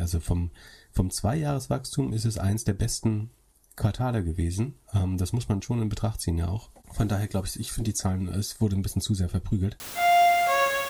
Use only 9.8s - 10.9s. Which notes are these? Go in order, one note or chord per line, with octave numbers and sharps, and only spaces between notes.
F5
C#5